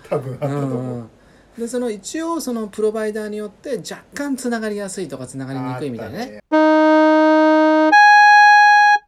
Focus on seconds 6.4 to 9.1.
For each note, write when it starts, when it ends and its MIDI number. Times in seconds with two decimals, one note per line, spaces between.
6.52 7.89 63
7.92 8.95 80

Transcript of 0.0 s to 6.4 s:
多分あったとう。ん思ううんでその一応そのプロバイダーによって若干つながりやすいとかつながりにくいみたいなね。